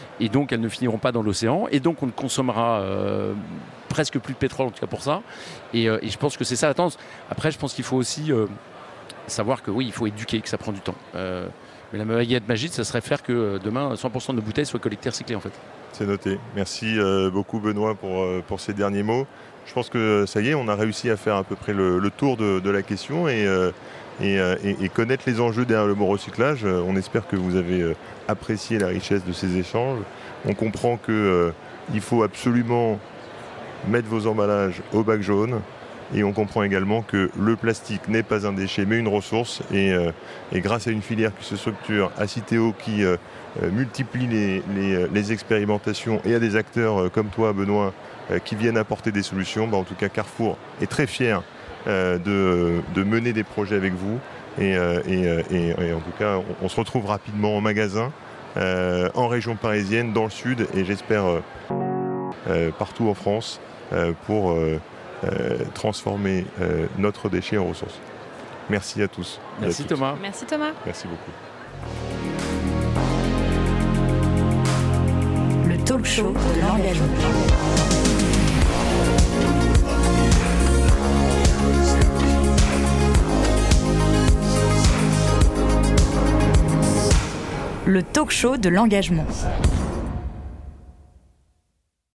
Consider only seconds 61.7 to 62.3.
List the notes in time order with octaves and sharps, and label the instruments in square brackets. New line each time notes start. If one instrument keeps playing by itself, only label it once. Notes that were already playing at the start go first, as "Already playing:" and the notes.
Already playing: [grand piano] C#3 F#3 F#4 [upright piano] A#3 C#4
[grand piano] F#4